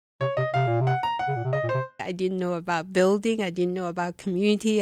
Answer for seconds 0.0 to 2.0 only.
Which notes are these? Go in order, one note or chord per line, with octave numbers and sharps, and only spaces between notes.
C3 C#5
C3 D#5
C3 F5
A#2
C3
F#5
A#5
F#5
C#3
A#2
C3
C#3 D#5
A#2
C5
C3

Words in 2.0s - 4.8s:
I didn't know about building. I didn't know about community.